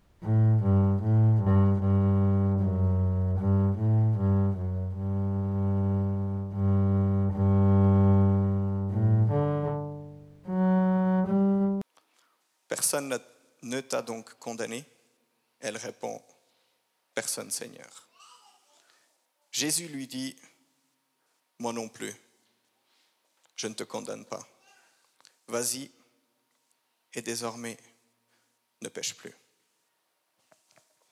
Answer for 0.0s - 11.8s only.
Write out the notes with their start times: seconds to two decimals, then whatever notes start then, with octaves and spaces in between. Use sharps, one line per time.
0.23 A2
0.63 G2
1.02 A2
1.42 G2
1.81 G2
2.60 F#2
3.38 G2
3.77 A2
4.18 G2
4.57 F#2
4.97 G2
6.54 G2
7.33 G2
8.91 A2
9.31 D3
10.48 F#3
11.27 G3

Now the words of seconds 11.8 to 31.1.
Personne ne t'a donc condamné? Elle répond, Personne, Seigneur. Jésus lui dit, Moi non plus, je ne te condamne pas. Vas-y et désormais ne pêche plus.